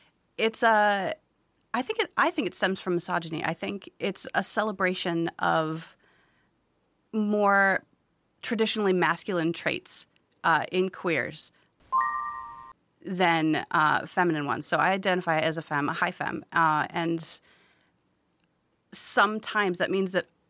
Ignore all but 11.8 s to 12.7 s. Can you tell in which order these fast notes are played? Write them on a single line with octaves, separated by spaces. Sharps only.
C6 A#5 D6 A#6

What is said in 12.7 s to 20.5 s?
than uh, feminine ones. So I identify as a femme, a high femme, uh, and sometimes that means that